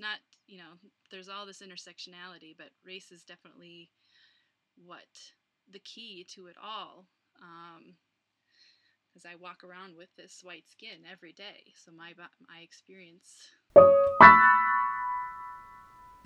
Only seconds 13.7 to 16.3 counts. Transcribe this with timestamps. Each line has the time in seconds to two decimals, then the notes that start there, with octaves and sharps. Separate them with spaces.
13.76 C#5 D#6
14.21 B5 C#6 E6 F#6 A6 B6